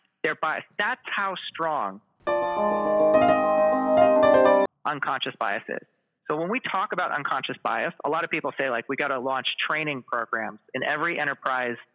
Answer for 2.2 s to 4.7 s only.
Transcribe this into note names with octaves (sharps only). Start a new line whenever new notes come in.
F3 D5
F3
G#3
D#3
D#3
D#3
C4 D#5
F5
C4 D#5
C4
D#4
C4
D#4
F5
G4 D#5
D4
D5
G4 C5
G3 D5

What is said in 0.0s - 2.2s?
their bias. That's how strong